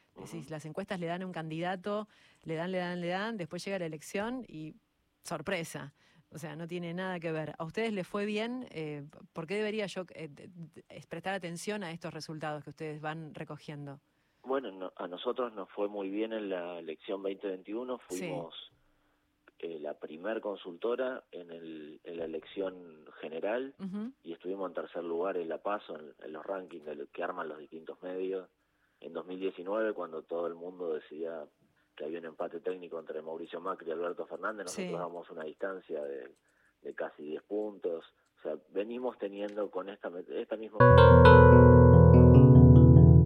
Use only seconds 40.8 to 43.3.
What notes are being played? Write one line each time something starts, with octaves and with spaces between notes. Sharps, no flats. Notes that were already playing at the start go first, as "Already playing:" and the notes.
Already playing: B2 B4 C#5
E2
A#4 C5
E2
A4 B4
B2
B2
E2
E2
B2
C#3
E2
E3
E2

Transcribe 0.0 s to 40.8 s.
Decís, las encuestas le dan a un candidato, le dan, le dan, le dan, después llega la elección y sorpresa. O sea, no tiene nada que ver. ¿A ustedes les fue bien? Eh, ¿Por qué debería yo eh, prestar atención a estos resultados que ustedes van recogiendo? Bueno, no- a nosotros nos fue muy bien en la elección 2021, Sí. fuimos eh, la primer consultora en, el, en la elección general y estuvimos en tercer lugar en La Paso, en, en los rankings que arman los distintos medios. En 2019, cuando todo el mundo decía que había un empate técnico entre Mauricio Macri y Alberto Fernández, nosotros Sí. damos una distancia de, de casi 10 puntos. O sea, venimos teniendo con esta, esta misma